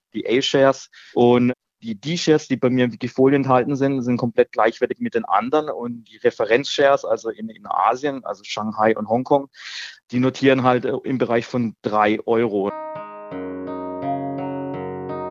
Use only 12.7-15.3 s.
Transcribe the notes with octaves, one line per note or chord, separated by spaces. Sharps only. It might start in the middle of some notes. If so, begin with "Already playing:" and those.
Already playing: D#4
G#3
F#2
D#4
C#3
F#3
F#2
D#4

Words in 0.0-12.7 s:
die A-Shares. Und die D-Shares, die bei mir im Wikifolio enthalten sind, sind komplett gleichwertig mit den anderen und die Referenz-Shares, also in, in Asien, also Shanghai und Hongkong, die notieren halt äh, im Bereich von drei Euro.